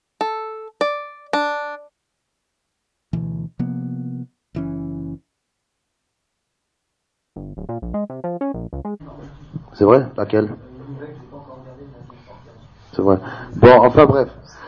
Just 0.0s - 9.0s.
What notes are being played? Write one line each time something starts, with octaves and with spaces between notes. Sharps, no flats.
A4
D5
D4
D2 B2 E3
C3 F3 A#3 B3
F#1 E3 C#4
G1
D1
A#2
A#1
G#3
C3
F3
C#4
A#1
C#2
G#3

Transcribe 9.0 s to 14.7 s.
C'est vrai? Laquelle? C'est vrai. Bon, enfin bref.